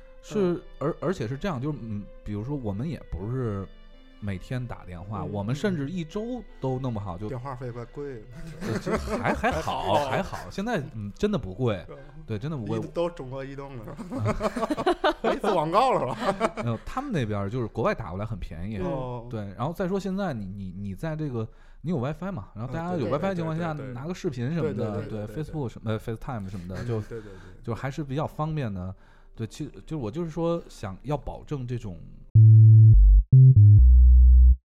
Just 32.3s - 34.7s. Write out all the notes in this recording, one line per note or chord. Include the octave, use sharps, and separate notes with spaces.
A2
G1
C3
G#2
B1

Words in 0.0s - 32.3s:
是，而而且是这样，就是嗯，比如说我们也不是。每天打电话，我们甚至一周都弄不好就电话费怪贵的， 还还好还好，现在嗯真的不贵，对真的不贵，都中国移动了，没做广告了吧？没有，他们那边就是国外打过来很便宜，对，然后再说现在你你你在这个 你有 WiFi 嘛？然后大家有 WiFi 情况下拿个视频什么的，对 Facebook 什么 FaceTime 什么的，就对对对，就还是比较方便的。对，其实就是我就是说想要保证这种。